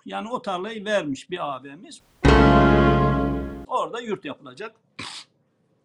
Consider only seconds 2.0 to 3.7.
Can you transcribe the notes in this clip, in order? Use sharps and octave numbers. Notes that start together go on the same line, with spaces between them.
B1 C#3 G#3 A3 C#4 F4